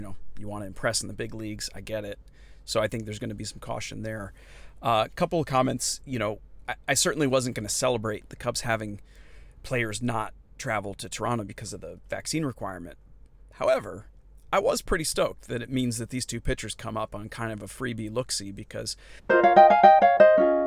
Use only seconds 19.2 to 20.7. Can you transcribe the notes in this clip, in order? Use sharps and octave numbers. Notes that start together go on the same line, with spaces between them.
F4 A#4 C5 D#5
C#5 F5
D#5 G5
F5 G#5
D#5 G5
C#5 F5
C5 D#5
C#4 F4 G#4